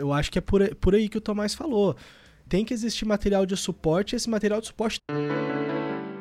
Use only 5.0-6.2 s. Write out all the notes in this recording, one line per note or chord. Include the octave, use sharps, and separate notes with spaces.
D3
A3 C#4 E4 B4
D3
A3 C#4 E4 B4
G3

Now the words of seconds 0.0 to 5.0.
eu acho que é por, por aí que o Tomás falou. Tem que existir material de suporte e esse material de suporte